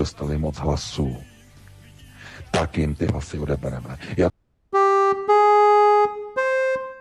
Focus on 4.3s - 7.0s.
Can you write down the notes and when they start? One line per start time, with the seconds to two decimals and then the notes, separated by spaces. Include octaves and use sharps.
4.74 G4
5.28 G#4
6.37 C5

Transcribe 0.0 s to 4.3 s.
dostali moc hlasů. Tak jim ty hlasy odebereme. Já